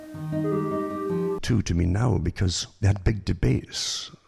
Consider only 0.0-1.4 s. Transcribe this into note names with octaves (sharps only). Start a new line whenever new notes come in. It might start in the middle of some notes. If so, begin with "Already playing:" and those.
Already playing: D#4
D#3
D#4
G#4
G#3 G4
D#4
D#4
F3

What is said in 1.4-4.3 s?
too to me now because they had big debates